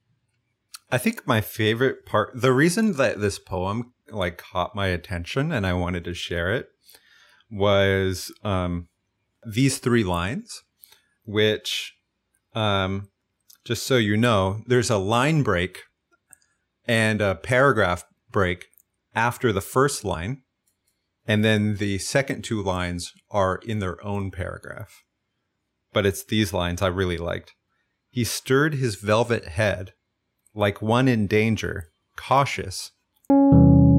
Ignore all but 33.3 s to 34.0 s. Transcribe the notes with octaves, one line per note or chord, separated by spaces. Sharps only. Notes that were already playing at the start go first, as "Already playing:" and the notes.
Already playing: C#4
E2 C3 E3 G3